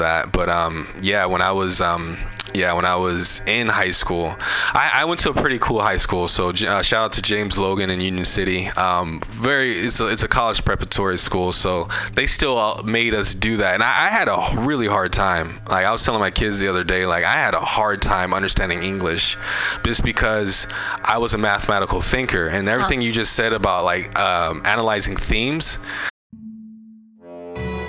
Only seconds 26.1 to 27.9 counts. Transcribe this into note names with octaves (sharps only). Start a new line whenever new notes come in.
A3
F2
D2 B2 D3 F#3 B4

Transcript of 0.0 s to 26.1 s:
that. But um, yeah, when I was um, yeah, when I was in high school. I, I went to a pretty cool high school. So uh, shout out to James Logan in Union City. Um, very, it's a, it's a college preparatory school. So they still uh, made us do that, and I, I had a really hard time. Like I was telling my kids the other day, like I had a hard time understanding English, just because I was a mathematical thinker, and everything you just said about like um, analyzing themes,